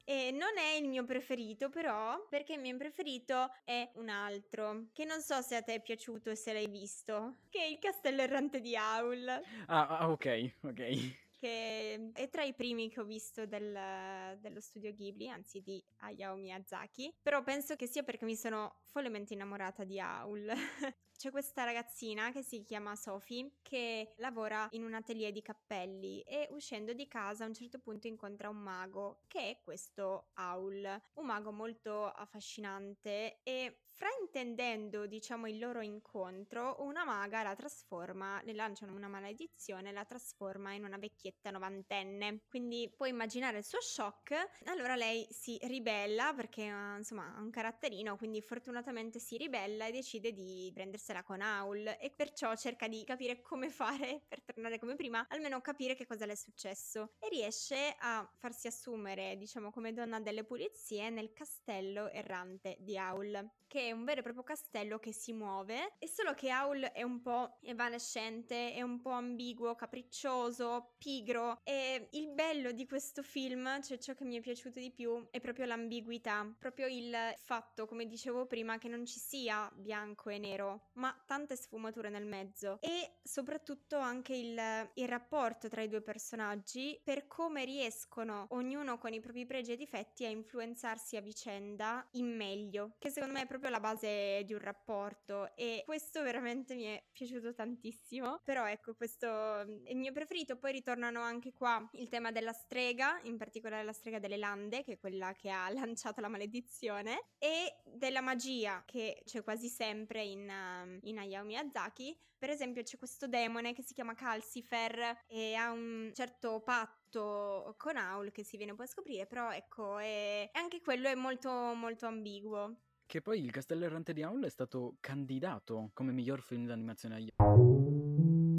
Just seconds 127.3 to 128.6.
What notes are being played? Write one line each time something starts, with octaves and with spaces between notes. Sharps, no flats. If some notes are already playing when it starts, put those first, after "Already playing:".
G#2
B2
C#3
D3
E3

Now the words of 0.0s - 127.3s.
E non è il mio preferito, però, perché il mio preferito è un altro, che non so se a te è piaciuto e se l'hai visto, che è il castello errante di Aul. Ah, ah ok, ok. Che è tra i primi che ho visto del, dello studio Ghibli, anzi di Hayao Miyazaki, però penso che sia perché mi sono follemente innamorata di Aul. C'è questa ragazzina che si chiama Sophie che lavora in un atelier di cappelli e uscendo di casa a un certo punto incontra un mago che è questo Aul, un mago molto affascinante e fraintendendo diciamo il loro incontro una maga la trasforma, le lanciano una maledizione la trasforma in una vecchietta novantenne. Quindi puoi immaginare il suo shock. Allora lei si ribella perché insomma ha un caratterino quindi fortunatamente si ribella e decide di prendersi passarla con Aul e perciò cerca di capire come fare per tornare come prima, almeno capire che cosa le è successo. E riesce a farsi assumere, diciamo, come donna delle pulizie nel castello errante di Aul che è un vero e proprio castello che si muove, è solo che Aul è un po' evanescente, è un po' ambiguo, capriccioso, pigro e il bello di questo film, cioè ciò che mi è piaciuto di più, è proprio l'ambiguità, proprio il fatto, come dicevo prima, che non ci sia bianco e nero, ma tante sfumature nel mezzo e soprattutto anche il, il rapporto tra i due personaggi per come riescono ognuno con i propri pregi e difetti a influenzarsi a vicenda in meglio, che secondo me è proprio la base di un rapporto e questo veramente mi è piaciuto tantissimo. Però ecco, questo è il mio preferito. Poi ritornano anche qua il tema della strega, in particolare la strega delle lande, che è quella che ha lanciato la maledizione, e della magia che c'è quasi sempre in, uh, in Hayao Miyazaki. Per esempio c'è questo demone che si chiama Calcifer e ha un certo patto con Aul che si viene poi a scoprire, però ecco, è... anche quello è molto molto ambiguo. Che poi Il Castello Errante di Aul è stato candidato come miglior film d'animazione agli